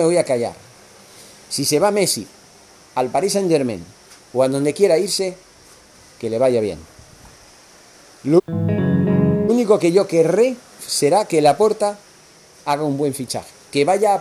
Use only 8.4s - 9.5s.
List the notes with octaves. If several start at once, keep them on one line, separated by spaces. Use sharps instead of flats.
G#2 E3
G#3
F#2 C#3 E3 F#3
F#2 C#3 E3 G#3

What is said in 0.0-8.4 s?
voy a callar. Si se va Messi al Paris Saint Germain o a donde quiera irse, que le vaya bien. Lo